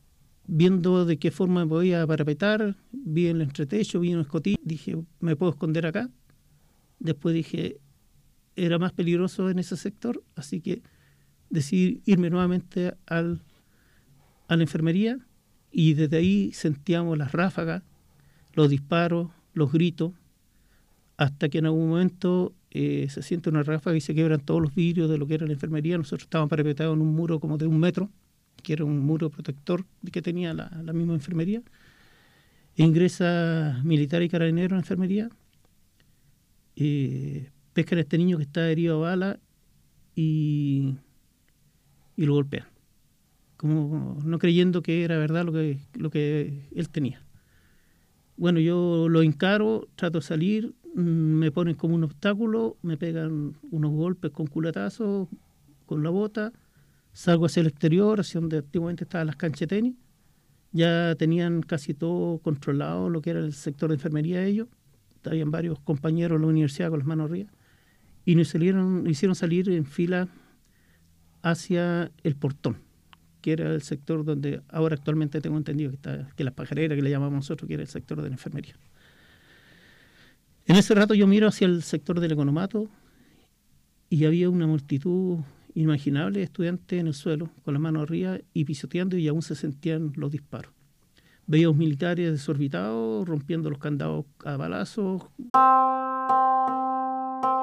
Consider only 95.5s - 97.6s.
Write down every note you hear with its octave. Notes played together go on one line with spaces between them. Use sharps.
C4
C4
C4
C4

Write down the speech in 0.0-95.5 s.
viendo de qué forma me voy a parapetar, vi el entretecho, vi un escotillo, dije, me puedo esconder acá. Después dije, era más peligroso en ese sector, así que decidí irme nuevamente al a la enfermería y desde ahí sentíamos las ráfagas, los disparos, los gritos, hasta que en algún momento eh, se siente una ráfaga y se quebran todos los vidrios de lo que era la enfermería. Nosotros estábamos parapetados en un muro como de un metro, que era un muro protector que tenía la, misma enfermería. Ingresa militar y carabinero en la enfermería, eh, pescan a este niño que está herido a bala y, y lo golpean, como no creyendo que era verdad lo que, lo que él tenía. Bueno, yo lo encaro, trato de salir, mm, me ponen como un obstáculo, me pegan unos golpes con culatazos, con la bota, salgo hacia el exterior, hacia donde antiguamente estaban las canchas de tenis, ya tenían casi todo controlado lo que era el sector de enfermería de ellos, habían varios compañeros en la universidad con las manos arriba, y nos salieron, hicieron salir en fila hacia el portón que era el sector donde ahora actualmente tengo entendido que está, que la pajarera que le llamamos nosotros, que era el sector de la enfermería. En ese rato yo miro hacia el sector del economato y había una multitud inimaginable de estudiantes en el suelo, con las manos arriba y pisoteando y aún se sentían los disparos. Veía a los militares desorbitados, rompiendo los candados a balazos,